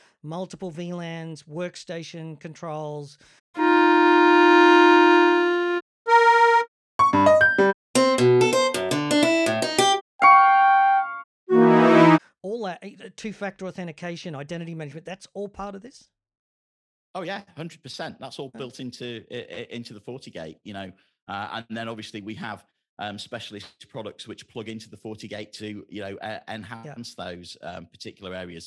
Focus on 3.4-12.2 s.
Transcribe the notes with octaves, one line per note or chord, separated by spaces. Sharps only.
D#4 F4
A#4
C#6
G2
D#5
G6
G3
C4
B2
A4
C5
F#2
D3
D4
E4
A2
D#4
G4
F5 G5 C#6
E3 A#3 D#4 E4 F#4